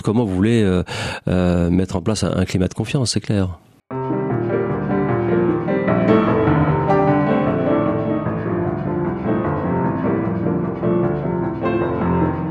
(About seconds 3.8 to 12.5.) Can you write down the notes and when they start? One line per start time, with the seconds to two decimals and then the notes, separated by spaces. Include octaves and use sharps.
3.91 C3
4.10 D#3 G3
4.30 A#2
4.49 G3 A#3
4.69 D2
4.89 D3 G3
5.09 A#2
5.28 F3 A#3
5.48 D#3
5.68 G3 C4
5.88 A#1
6.08 A2 A3 D#4 A4
6.27 F1
6.47 D#2 D3
6.67 C3
6.87 G3 D4 G4
7.07 D3
7.26 A3 C4
7.46 A#1
7.66 A2 A3 D4
7.86 D#3
8.05 A3 D#4
8.25 A1
8.45 G2 F3
8.65 D2
8.85 D3 F3
9.05 C2
9.24 A#2 A3 C4 D#4
9.44 G1
9.64 F2 C3
9.84 A1
10.04 A2 G3 A#3
10.23 F2
10.43 D3 F3 A#3
10.63 C2
10.82 A#2 F3 A3 D4
11.03 D2
11.23 C3 F3
11.42 A2
11.62 A3 C4 F4 C5
11.81 F1
12.01 F2 C3
12.21 D#3